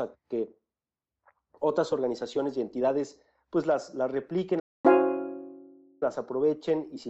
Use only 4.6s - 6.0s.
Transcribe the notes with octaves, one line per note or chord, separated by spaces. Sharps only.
C#4 E4 F#4 C5 F5 G#5